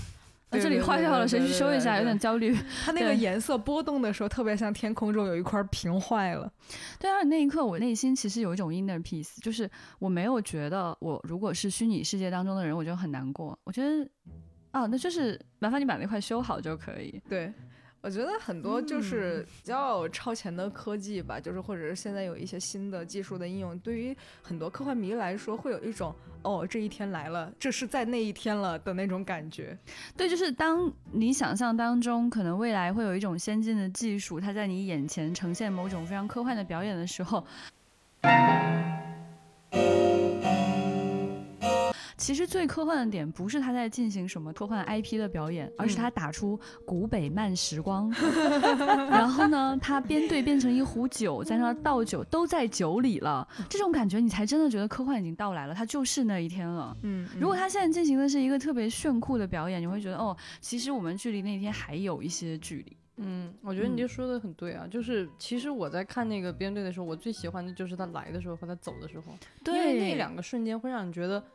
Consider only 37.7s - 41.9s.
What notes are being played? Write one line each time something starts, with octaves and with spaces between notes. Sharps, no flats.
C#3 E3 B3 F5 A5 A#5
E3 G#4 G5
G2 A#2 C#3 F3 G#3
G2 C#3 F#3 G3
G#3 A#3 C4 D#4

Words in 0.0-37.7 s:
这里坏掉了，谁去修一下？有点焦虑。它那个颜色波动的时候，特别像天空中有一块屏坏了。对啊，那一刻我内心其实有一种 inner peace，就是我没有觉得我如果是虚拟世界当中的人，我就很难过。我觉得，啊，那就是麻烦你把那块修好就可以。对。我觉得很多就是比较超前的科技吧，就是或者是现在有一些新的技术的应用，对于很多科幻迷来说，会有一种哦，这一天来了，这是在那一天了的那种感觉。对，就是当你想象当中可能未来会有一种先进的技术，它在你眼前呈现某种非常科幻的表演的时候，